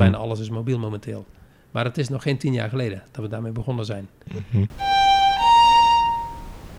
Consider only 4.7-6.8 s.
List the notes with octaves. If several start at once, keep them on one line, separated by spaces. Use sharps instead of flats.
G5
A#5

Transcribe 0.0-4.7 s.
bijna alles is mobiel momenteel. Maar het is nog geen tien jaar geleden dat we daarmee begonnen zijn. Mm -hmm.